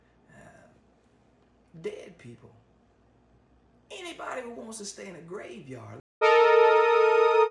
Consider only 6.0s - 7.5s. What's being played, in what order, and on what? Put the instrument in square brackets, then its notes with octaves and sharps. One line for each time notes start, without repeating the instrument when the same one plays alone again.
[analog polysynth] A4 A#4 D#5 D#6